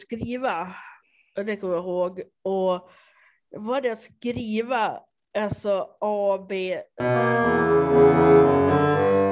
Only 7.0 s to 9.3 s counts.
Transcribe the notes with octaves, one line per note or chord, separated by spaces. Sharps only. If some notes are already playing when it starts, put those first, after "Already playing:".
Already playing: B2
A#3
E2
C#3
E2
C#3
F#2
D3
G2